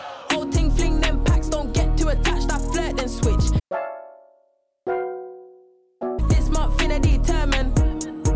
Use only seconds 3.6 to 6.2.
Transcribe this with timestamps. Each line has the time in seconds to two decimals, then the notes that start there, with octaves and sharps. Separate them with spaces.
3.71 C#5 D5 E5 F5 G#5 A5
4.87 F#4 B4 F5 G5
6.01 B3 F#4 D5 E5 G#5